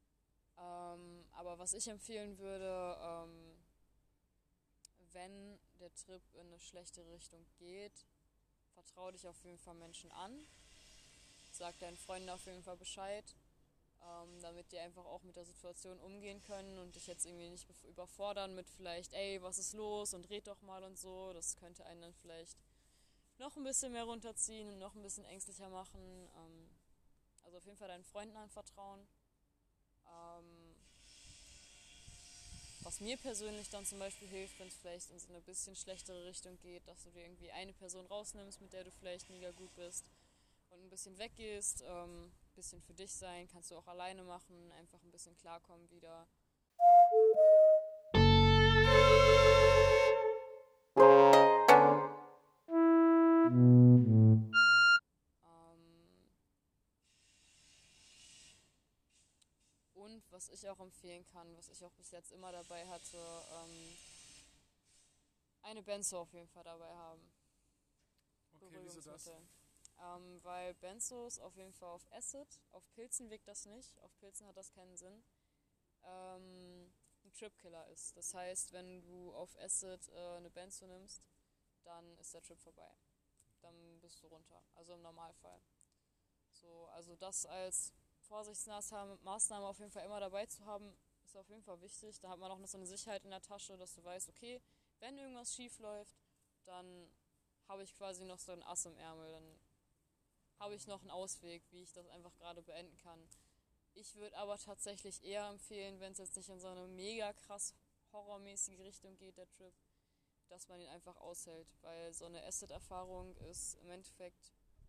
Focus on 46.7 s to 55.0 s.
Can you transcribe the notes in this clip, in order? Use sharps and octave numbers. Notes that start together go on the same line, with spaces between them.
F5
A4
D#5
F#1 A4
C5 C#5
C#3 G#4 C5 A#5
D#5
D3 B3 C#4 D4
E4
B2
A2
F6